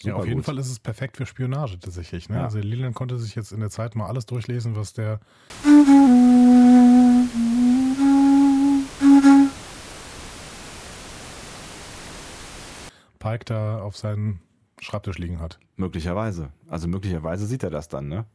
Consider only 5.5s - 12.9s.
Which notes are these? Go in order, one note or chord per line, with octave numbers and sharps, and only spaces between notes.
D4
C#4
B3
A#3
B3
C4
C#4
C#4
C#4